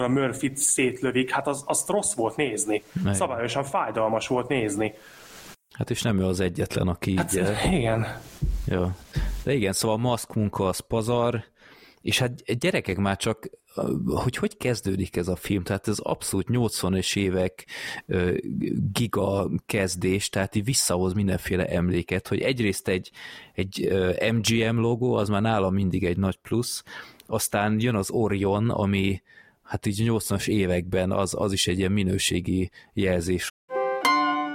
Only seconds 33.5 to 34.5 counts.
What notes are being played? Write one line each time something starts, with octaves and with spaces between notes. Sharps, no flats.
G4 C5
D4 F#5 C6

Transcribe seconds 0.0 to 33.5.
a Murphy-t szétlövik, hát az, az rossz volt nézni. Meg. Szabályosan fájdalmas volt nézni. Hát és nem ő az egyetlen, aki hát, így... Igen. Jó. De igen, szóval a maszk munka az pazar, és hát gyerekek már csak, hogy hogy kezdődik ez a film, tehát ez abszolút 80-es évek giga kezdés, tehát így visszahoz mindenféle emléket, hogy egyrészt egy, egy MGM logó, az már nálam mindig egy nagy plusz, aztán jön az Orion, ami hát így 80-as években az, az is egy ilyen minőségi jelzés